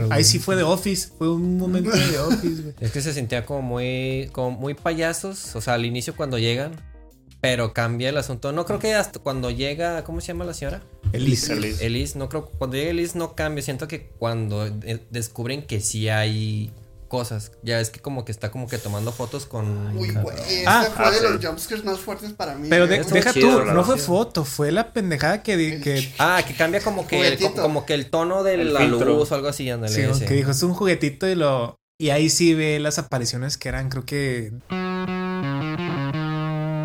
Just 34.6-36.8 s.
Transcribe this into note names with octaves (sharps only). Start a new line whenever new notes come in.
F#3
F#3
C#3
D#3
F3
D#3
C#3
D#3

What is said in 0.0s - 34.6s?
Ahí güey. sí fue de Office, fue un momento de Office, güey. Es que se sentía como muy, como muy payasos, o sea, al inicio cuando llegan, pero cambia el asunto. No creo que hasta cuando llega, ¿cómo se llama la señora? Elise. Elise. Elise, no creo, cuando llega Elise no cambia, siento que cuando eh, descubren que sí hay cosas, ya es que como que está como que tomando fotos con... uy, güey, ese Ah, fue ah, de sí. los jumpscares más fuertes para mí. Pero de- Estuvo deja chido, tú, no fue foto, fue la pendejada que, di- que, Ah, que cambia como que, el, como que el tono de El la filtro. luz o algo así, ándale. sí, ese. que dijo, es un juguetito y lo. Y ahí sí ve las apariciones que eran, creo que.